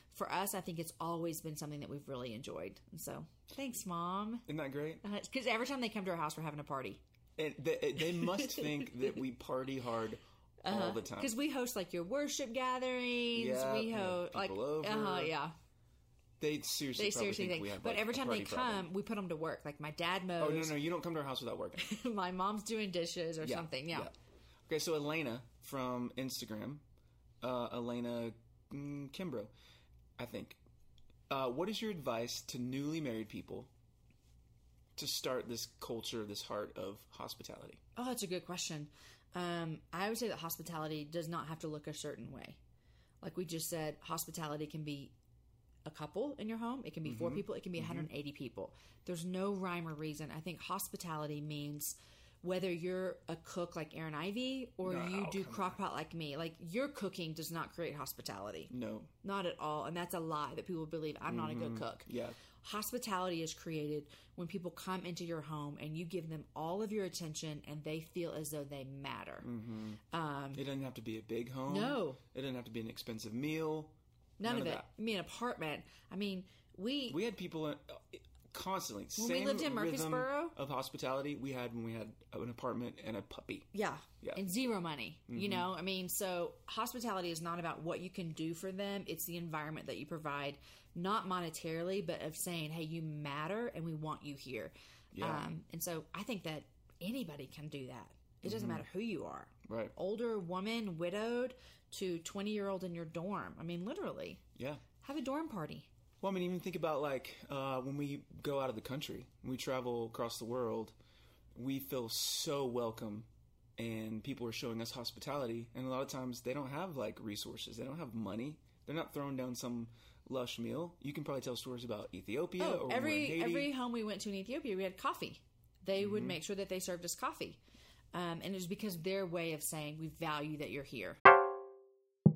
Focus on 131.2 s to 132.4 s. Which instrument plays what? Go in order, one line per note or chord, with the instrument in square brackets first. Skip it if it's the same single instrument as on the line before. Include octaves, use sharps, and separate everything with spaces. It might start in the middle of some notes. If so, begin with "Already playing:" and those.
[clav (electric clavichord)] G4 C5 C#5 F5 F#5 A5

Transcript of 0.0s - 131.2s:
for us, I think it's always been something that we've really enjoyed. And so, thanks, mom. Isn't that great? Because every time they come to our house, we're having a party. And they, they must think that we party hard all the time. Because we host like your worship gatherings. We host like people over. uh yeah. They seriously, They seriously think think. we have. but like, every time they come, problem. we put them to work. Like my dad mows. oh no, no, you don't come to our house without working. my mom's doing dishes or Yeah, something. Yeah. Okay, so Elena from Instagram, uh, Elena Kimbro, I think. Uh, what is your advice to newly married people to start this culture, this heart of hospitality? Oh, that's a good question. Um, I would say that hospitality does not have to look a certain way. Like we just said, hospitality can be a couple in your home, it can be four mm-hmm. people, it can be mm-hmm. 180 people. There's no rhyme or reason. I think hospitality means whether you're a cook like Aaron Ivey or No, you oh, do come crockpot like me, like your cooking does not create hospitality. No. Not at all. And that's a lie that people believe I'm not a good mm-hmm. cook. Yeah. Hospitality is created when people come into your home and you give them all of your attention and they feel as though they matter. Um, it doesn't have to be a big home. No. It doesn't have to be an expensive meal. None, None of of it. that. I mean, apartment. I mean, we, We had people uh, constantly. When we lived in Murfreesboro? of hospitality we had when we had an apartment and a puppy. yeah, Yeah. and zero money. You know, I mean, so hospitality is not about what you can do for them. It's the environment that you provide, not monetarily, but of saying, "Hey, you matter, and we want you here." Yeah. Um, and so I think that anybody can do that. It doesn't matter who you are. Right. Older woman, widowed, to twenty year old in your dorm. I mean, literally, Yeah. have a dorm party. Well, I mean, even think about like uh, when we go out of the country, we travel across the world, we feel so welcome, and people are showing us hospitality. And a lot of times, they don't have like resources, they don't have money, they're not throwing down some lush meal. You can probably tell stories about Ethiopia Oh, or when we're in every Haiti. every home we went to in Ethiopia, we had coffee. They would make sure that they served us coffee, um, and it was because their way of saying we value that you're here.